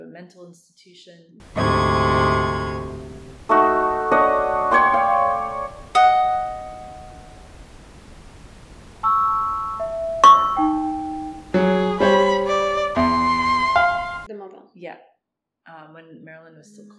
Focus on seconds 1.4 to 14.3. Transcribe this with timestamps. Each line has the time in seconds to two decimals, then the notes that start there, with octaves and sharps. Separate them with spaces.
1.55 D2 G#2 C3 C#6 G#6
3.49 A3 D#4 F#4
4.12 D4 C#5 D#5 F#5
4.71 C#5 D5 G5 C6
4.93 F5 G5
5.95 D#5 F#5
9.03 A5 C#6 E6
9.80 E5
10.24 C#6 E6
10.57 D#4 G5
11.54 F#3 G#4
12.00 G3 C5 C#5 B5
12.47 D5
12.96 E2 C6
13.76 F5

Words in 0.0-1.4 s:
a mental institution.